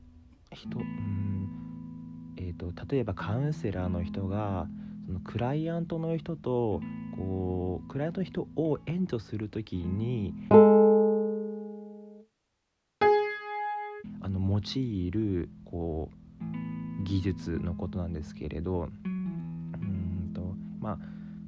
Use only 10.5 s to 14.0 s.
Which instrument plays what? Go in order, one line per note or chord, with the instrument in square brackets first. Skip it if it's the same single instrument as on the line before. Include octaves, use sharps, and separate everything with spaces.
[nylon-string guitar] G#3 A4
[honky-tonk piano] G#4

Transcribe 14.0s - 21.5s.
あの用いるこう技術のことなんですけれどうんとまあ